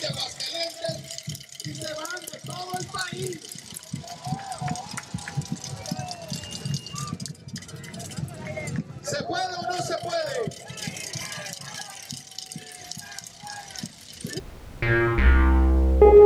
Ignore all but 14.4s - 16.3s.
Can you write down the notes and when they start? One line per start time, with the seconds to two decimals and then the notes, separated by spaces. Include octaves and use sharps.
14.82 A#2
15.18 C2
16.02 G#4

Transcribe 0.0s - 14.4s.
de Aguascalientes se van de todo el país. ¿Se puede o no se puede?